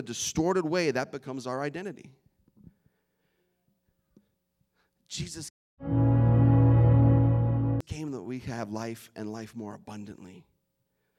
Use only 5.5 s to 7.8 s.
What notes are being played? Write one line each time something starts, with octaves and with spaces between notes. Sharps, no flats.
A#1 D#2 A#2 E3 C#4